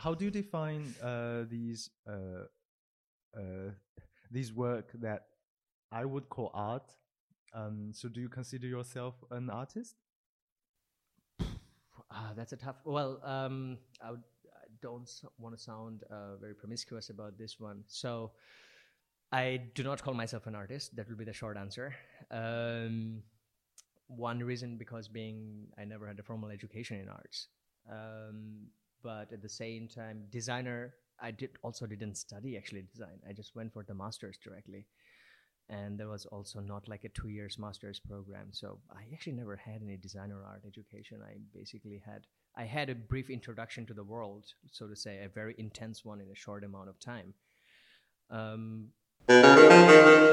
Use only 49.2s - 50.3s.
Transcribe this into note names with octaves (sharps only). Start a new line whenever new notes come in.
B2
C#3
D#3
F3
D#3
D#3